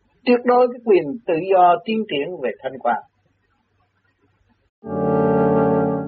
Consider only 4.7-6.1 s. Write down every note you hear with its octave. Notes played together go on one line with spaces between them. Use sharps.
F#2 D3 A3 C#4 G4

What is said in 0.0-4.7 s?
tuyệt đối cái quyền tự do tiến triển về thanh quan.